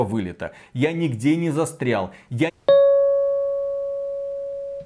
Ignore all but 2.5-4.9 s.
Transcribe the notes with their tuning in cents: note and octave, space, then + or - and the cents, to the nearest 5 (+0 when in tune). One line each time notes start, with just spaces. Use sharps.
C#5 +10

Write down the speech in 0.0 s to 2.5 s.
вылета. Я нигде не застрял, я